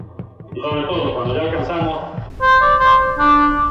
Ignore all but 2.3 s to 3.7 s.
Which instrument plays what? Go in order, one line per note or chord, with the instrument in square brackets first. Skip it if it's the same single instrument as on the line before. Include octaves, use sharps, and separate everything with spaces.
[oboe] C5
D5
C5
D4